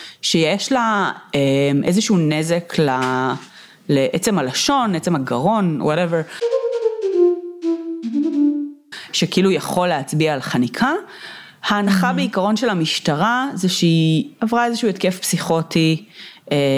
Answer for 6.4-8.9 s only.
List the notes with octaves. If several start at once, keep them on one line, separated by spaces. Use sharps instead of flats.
A#4
C5
A#4
A#4
A4
G4
F4
E4
A#3
D4
E4
D4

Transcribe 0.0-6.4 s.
שיש לה איזשהו נזק לעצם הלשון, עצם הגרון, וואטאבר,